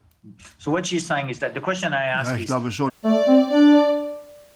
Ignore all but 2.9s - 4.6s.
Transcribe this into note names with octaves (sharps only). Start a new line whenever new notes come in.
A3 D5
C4
D4 D5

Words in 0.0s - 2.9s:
So what she's saying is that the question I Ja, ask ich is glaube schon.